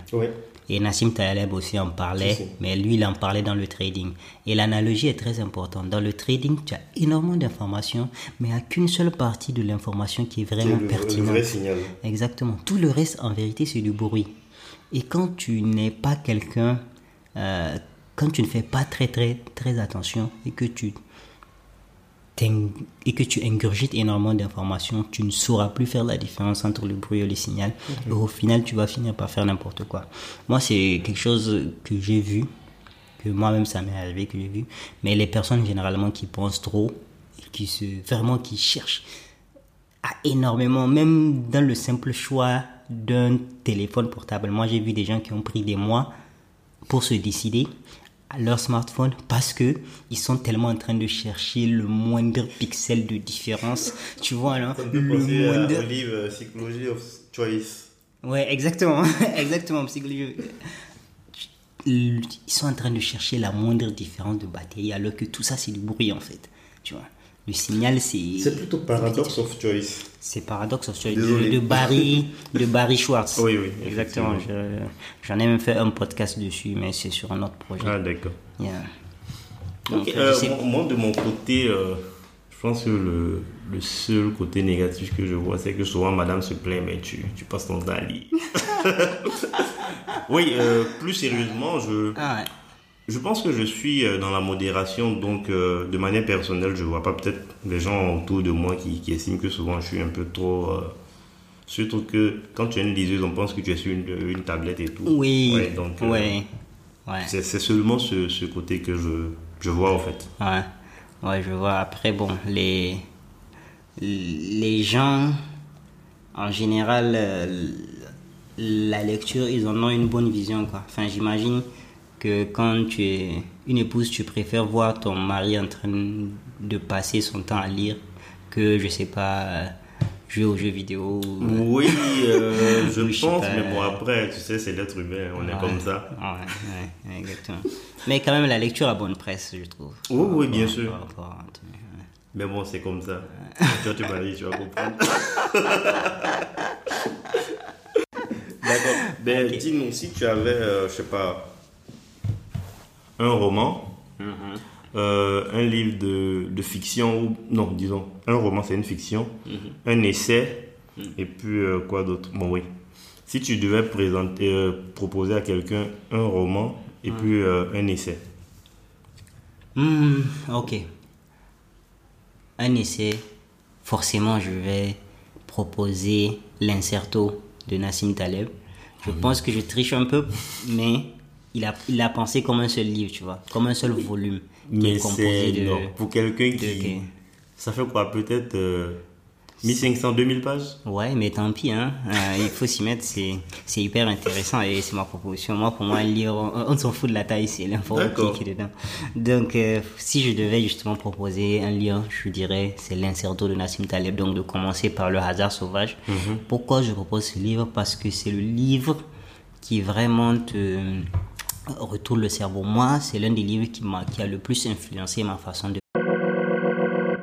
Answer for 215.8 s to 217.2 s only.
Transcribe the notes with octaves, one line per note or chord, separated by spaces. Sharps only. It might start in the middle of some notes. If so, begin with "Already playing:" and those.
E3 F#3 A#3 F#4 B4 C5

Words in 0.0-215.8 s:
Oui. Et Nassim Taleb aussi en parlait, Si, si. mais lui, il en parlait dans le trading. Et l'analogie est très importante. Dans le trading, tu as énormément d'informations, mais il n'y a qu'une seule partie de l'information qui est vraiment le, le pertinente. vrai signal. Exactement. Tout le reste, en vérité, c'est du bruit. Et quand tu n'es pas quelqu'un, euh, quand tu ne fais pas très très très attention et que tu et que tu ingurgites énormément d'informations, tu ne sauras plus faire la différence entre le bruit et le signal. Et au final, tu vas finir par faire n'importe quoi. Moi, c'est quelque chose que j'ai vu, que moi-même ça m'est arrivé, que j'ai vu. Mais les personnes généralement qui pensent trop, et qui se, vraiment qui cherchent à énormément, même dans le simple choix d'un téléphone portable. Moi, j'ai vu des gens qui ont pris des mois pour se décider à leur smartphone parce que ils sont tellement en train de chercher le moindre pixel de différence. Tu vois, là, le à- moindre. au livre euh, Psychology of Choice. Ouais, exactement, exactement. psychologie. Ils sont en train de chercher la moindre différence de batterie alors que tout ça c'est du bruit en fait. Tu vois. Le signal c'est. C'est plutôt Paradox of Choice. C'est Paradox of Choice de, de Barry, de Barry Schwartz. Oui, oui, Exactement. je- J'en ai même fait un podcast dessus, mais c'est sur un autre projet. Ah, d'accord. Yeah. Euh, moi, moi, de mon côté, euh, je pense que le, le seul côté négatif que je vois, c'est que souvent madame se plaint, mais tu, tu passes ton temps à lire. oui, euh, plus sérieusement, je, Ah ouais. Je pense que je suis euh, dans la modération, donc euh, de manière personnelle, je vois pas peut-être les gens autour de moi qui, qui estiment que souvent je suis un peu trop. euh, surtout que quand tu es une liseuse, on pense que tu es sur une, une tablette et tout. Oui. Ouais, donc, euh. Ouais. C'est seulement ce, ce côté que je, je vois en fait. Ouais. Ouais, je vois. Après, bon, les, les gens, en général, la lecture, ils en ont une bonne vision, quoi. Enfin, j'imagine que quand tu es une épouse, tu préfères voir ton mari en train de passer son temps à lire que, je sais pas, jouer aux jeux vidéo. ou- Oui, euh, je pense, pas. mais bon, après, tu sais, c'est l'être humain, on est comme ça. Ouais, ouais, exactement. Mais quand même, la lecture a bonne presse, je trouve. Oui, oui, bien sûr. rapport. Mais bon, c'est comme ça. tu vas te marier, tu vas comprendre. D'accord. Ben, dis-nous, si tu avais, euh, je sais pas, un roman, euh, un livre de, de fiction, ou non, disons, un roman c'est une fiction, un essai, et puis euh, quoi d'autre? Bon, oui. Si tu devais présenter, euh, proposer à quelqu'un un roman et puis euh, un essai. Hmm, ok. Un essai, forcément, je vais proposer l'inserto de Nassim Taleb. Je pense que je triche un peu, mais il a, il a pensé comme un seul livre, tu vois, comme un seul volume. qui Mais est composé c'est de. non, pour quelqu'un qui. Ça fait quoi Peut-être euh, 1500, 2000 pages? Ouais, mais tant pis, hein. Euh, il faut s'y mettre, c'est, c'est hyper intéressant et c'est ma proposition. Moi, pour moi, lire, on, on s'en fout de la taille, c'est l'informatique qui est dedans. Donc, euh, si je devais justement proposer un livre, je dirais, c'est l'inserto de Nassim Taleb, donc de commencer par Le hasard sauvage. Pourquoi je propose ce livre? Parce que c'est le livre qui vraiment te retourne le cerveau. Moi, c'est l'un des livres qui m'a, qui a le plus influencé ma façon de